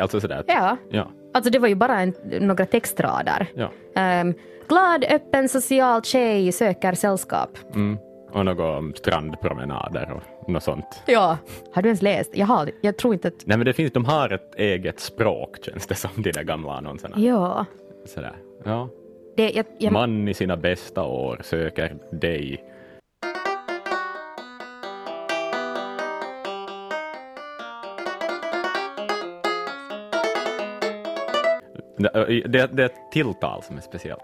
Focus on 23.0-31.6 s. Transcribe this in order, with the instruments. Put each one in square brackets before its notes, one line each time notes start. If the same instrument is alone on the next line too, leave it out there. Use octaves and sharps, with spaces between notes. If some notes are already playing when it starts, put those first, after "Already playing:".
[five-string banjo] D#4 F4
F#4
B3 G4
G3 F4
G4
G3 F#4
D#4
B3
B3
G3
E3
E3 G4
B3
G3
D#4
C4
G3
G3
D#4
C4
D4
A#3
G3
F4
G3 F#4
E4
D4 F4
E4
A#3 F4
F#4
C#4 G4
G#3
G#4
F3
F3 G#4
C#4
G#3
E4 A#4
A4
B3 G#4
A4
G#3
G#3 A4
E4
C#5
B3
D5
E5